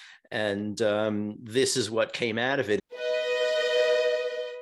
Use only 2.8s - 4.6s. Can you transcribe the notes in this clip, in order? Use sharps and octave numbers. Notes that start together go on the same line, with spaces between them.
B4 D#5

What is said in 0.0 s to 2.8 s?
and um, this is what came out of it.